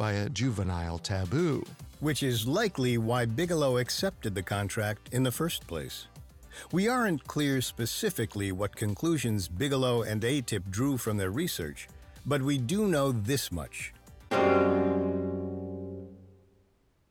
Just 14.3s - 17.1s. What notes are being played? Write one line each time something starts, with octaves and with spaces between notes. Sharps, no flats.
F#2 G3 G#3 C4